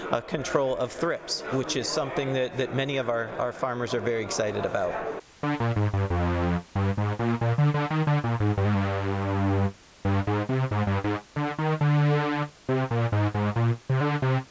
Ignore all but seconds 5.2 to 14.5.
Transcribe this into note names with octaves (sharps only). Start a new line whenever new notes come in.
D3
A#2
G#2
G2
F2
G2
G#2
A#2
A#2
D3
D3
D#3
D3
A#2
G#2
G2
G#2
G2
G2
G#2
C3
G#2
G2
G#2
D3
D#3
D3
C3
A#2
G#2
G#2
A#2
C3
D3
C3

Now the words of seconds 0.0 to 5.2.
control of thrips, which is something that, that many of our, our farmers are very excited about.